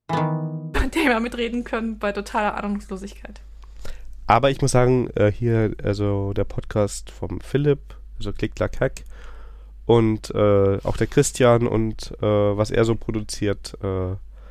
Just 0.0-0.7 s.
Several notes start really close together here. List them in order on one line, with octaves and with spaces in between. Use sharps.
E3 B3 D#3